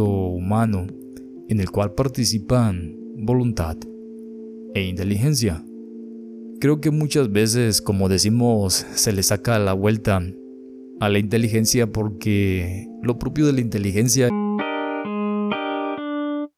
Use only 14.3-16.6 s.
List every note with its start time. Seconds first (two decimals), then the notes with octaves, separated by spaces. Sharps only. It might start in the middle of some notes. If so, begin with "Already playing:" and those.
Already playing: G#3
14.59 D4 G4 A#4 D#5
15.05 G#3
15.52 D4 G4 A#4 D#5
15.98 D4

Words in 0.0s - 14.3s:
humano en el cual participan voluntad e inteligencia. Creo que muchas veces, como decimos, se le saca la vuelta a la inteligencia porque lo propio de la inteligencia